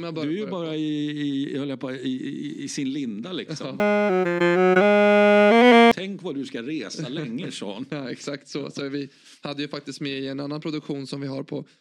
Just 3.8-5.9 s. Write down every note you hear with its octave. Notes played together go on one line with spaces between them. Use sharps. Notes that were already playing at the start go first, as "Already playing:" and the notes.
Already playing: G#3
F#3
F3
F3
F#3
F#3
G#3
A#3
B3
A#3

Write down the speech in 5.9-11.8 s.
Tänk vad du ska resa länge Sean. Ja exakt så. så. Vi hade ju faktiskt med i en annan produktion som vi har på,